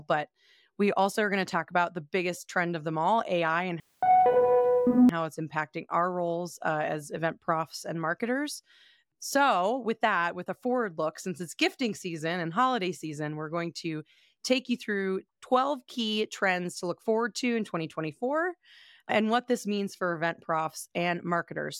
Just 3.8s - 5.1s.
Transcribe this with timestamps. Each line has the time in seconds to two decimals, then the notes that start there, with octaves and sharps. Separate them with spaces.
4.03 F#5
4.26 B4
4.87 B3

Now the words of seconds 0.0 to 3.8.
But we also are going to talk about the biggest trend of them all AI and